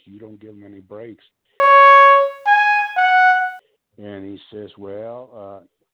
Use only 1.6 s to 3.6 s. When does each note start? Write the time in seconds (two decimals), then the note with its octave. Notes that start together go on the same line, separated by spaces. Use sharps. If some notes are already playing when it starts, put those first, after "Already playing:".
Already playing: C#5
2.46 G#5
2.97 F#5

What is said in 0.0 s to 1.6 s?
You don't give them any breaks.